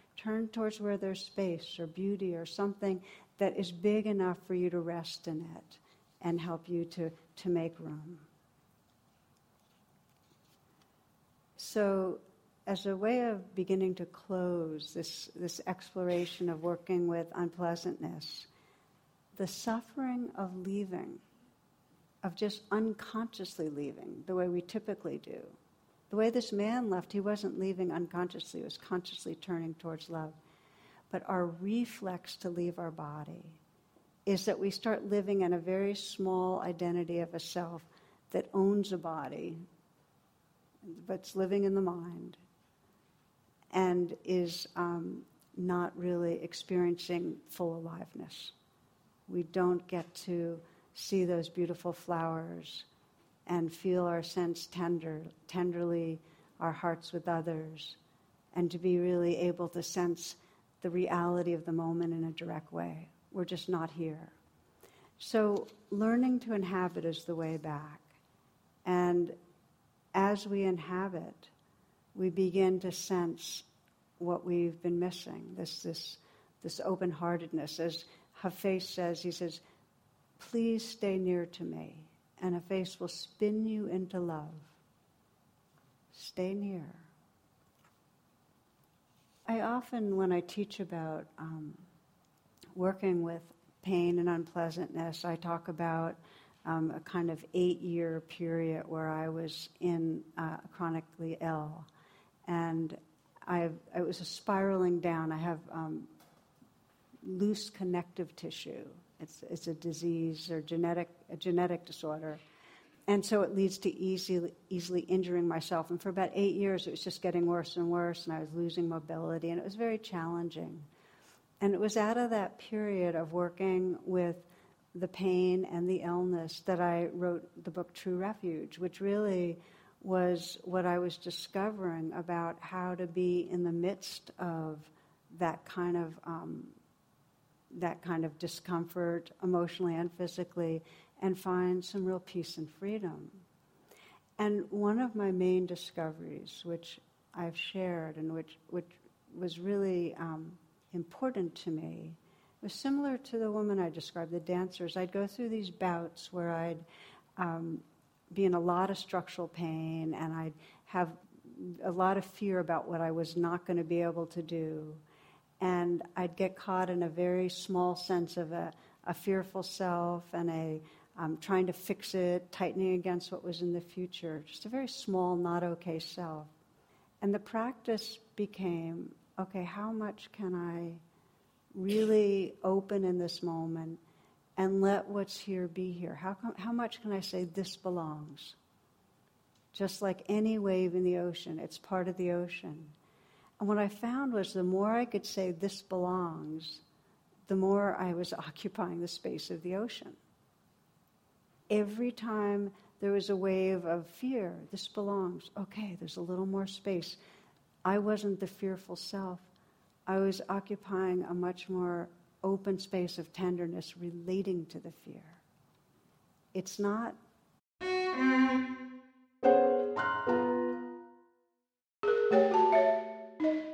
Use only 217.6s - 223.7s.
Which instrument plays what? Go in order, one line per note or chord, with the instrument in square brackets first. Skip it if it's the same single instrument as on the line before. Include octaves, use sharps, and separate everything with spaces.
[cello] F#4
C4
[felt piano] B3 C#4 G#4 C5 C#5 F#5
A#5 C6 F6 F#6
B3 F4 A#5
[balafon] G#4 A#4
A3 G4 C#5 G5
F#4 A5
C#5 E5
D#4 D#5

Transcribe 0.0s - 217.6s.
Turn towards where there's space or beauty or something that is big enough for you to rest in it and help you to, to make room. So, as a way of beginning to close this, this exploration of working with unpleasantness, the suffering of leaving, of just unconsciously leaving, the way we typically do. The way this man left, he wasn't leaving unconsciously, he was consciously turning towards love. But our reflex to leave our body, is that we start living in a very small identity of a self that owns a body, but's living in the mind, and is um, not really experiencing full aliveness. We don't get to see those beautiful flowers and feel our sense tender, tenderly, our hearts with others, and to be really able to sense the reality of the moment in a direct way. We're just not here. So, learning to inhabit is the way back. And as we inhabit, we begin to sense what we've been missing this, this, this open heartedness. As Hafiz says, he says, Please stay near to me, and Hafiz will spin you into love. Stay near. I often, when I teach about um, working with pain and unpleasantness, I talk about um, a kind of eight year period where I was in uh, chronically ill. And I, it was a spiraling down. I have um, loose connective tissue. It's, it's a disease or genetic, a genetic disorder. And so it leads to easily, easily injuring myself. And for about eight years, it was just getting worse and worse, and I was losing mobility, and it was very challenging. And it was out of that period of working with the pain and the illness that I wrote the book True Refuge, which really was what I was discovering about how to be in the midst of that kind of um, that kind of discomfort emotionally and physically and find some real peace and freedom. And one of my main discoveries, which I've shared and which, which was really um, important to me, was similar to the woman I described, the dancers. I'd go through these bouts where I'd um, be in a lot of structural pain and I'd have a lot of fear about what I was not going to be able to do. And I'd get caught in a very small sense of a, a fearful self and a um, trying to fix it, tightening against what was in the future, just a very small, not okay self. And the practice became okay, how much can I really open in this moment and let what's here be here? How, how much can I say this belongs? Just like any wave in the ocean, it's part of the ocean. And what I found was the more I could say this belongs, the more I was occupying the space of the ocean. Every time there was a wave of fear, this belongs. Okay, there's a little more space. I wasn't the fearful self. I was occupying a much more open space of tenderness relating to the fear. It's not